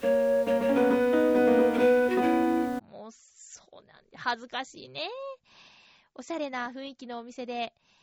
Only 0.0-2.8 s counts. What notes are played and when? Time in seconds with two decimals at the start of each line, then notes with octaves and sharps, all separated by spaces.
0.03 A#3 C#5
0.47 A#3 C#5
0.61 A#3 C#5
0.69 C#4
0.75 B3 B4
0.91 B3
1.13 D#4
1.35 B3
1.47 A#3
1.59 B3
1.74 A#4
1.78 B3 B4
2.10 F#4
2.17 B3
2.22 C#4 E4
2.44 C#4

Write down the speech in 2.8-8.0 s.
もう、そうなんで、恥ずかしいね。おしゃれな雰囲気のお店で、